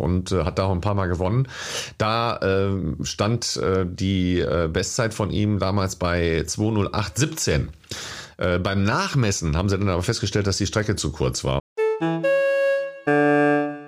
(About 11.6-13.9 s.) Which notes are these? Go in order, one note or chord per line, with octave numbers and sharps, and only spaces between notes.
A4
E3
C#5
D3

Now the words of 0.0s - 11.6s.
und äh, hat da auch ein paar Mal gewonnen. Da äh, stand äh, die äh, Bestzeit von ihm damals bei 208,17. Äh, beim Nachmessen haben sie dann aber festgestellt, dass die Strecke zu kurz war.